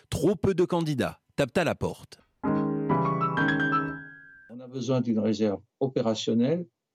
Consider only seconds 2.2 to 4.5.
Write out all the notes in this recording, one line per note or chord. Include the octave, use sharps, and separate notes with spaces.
D#3 G#3 C#4
C#3 E3 G3 B5
C#6
E6
D#3 G#3 C#4 G6
G#6
G6
E6